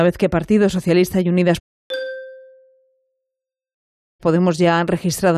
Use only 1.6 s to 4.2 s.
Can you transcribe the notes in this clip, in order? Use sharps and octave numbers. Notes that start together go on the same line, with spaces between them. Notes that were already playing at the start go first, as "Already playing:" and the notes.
C5 G6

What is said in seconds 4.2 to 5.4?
Podemos ya han registrado